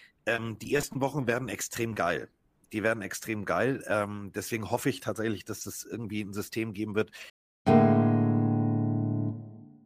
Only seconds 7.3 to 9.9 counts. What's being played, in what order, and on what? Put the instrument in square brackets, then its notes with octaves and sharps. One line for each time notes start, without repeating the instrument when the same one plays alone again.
[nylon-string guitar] A2 D3 G#3 A#3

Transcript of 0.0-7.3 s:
ähm, die ersten Wochen werden extrem geil. Die werden extrem geil. Ähm, deswegen hoffe ich tatsächlich, dass es irgendwie ein System geben wird.